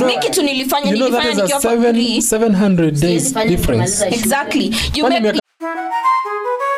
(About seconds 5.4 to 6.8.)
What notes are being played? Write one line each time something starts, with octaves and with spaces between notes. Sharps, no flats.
E4
F#5
A#5
C6
G#4
B4
C#5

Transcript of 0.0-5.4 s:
know- mi kitu nilifanya you know that nilifanya is a nikiwa seven, 700 days difference. exactly. You make,